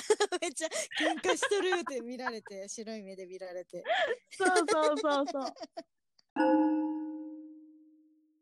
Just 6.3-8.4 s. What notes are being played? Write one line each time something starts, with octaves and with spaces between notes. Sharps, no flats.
D4 D#4 C5 A#5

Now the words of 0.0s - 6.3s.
めっちゃ喧嘩しとるって見られて白い目で見られてそうそうそうそう。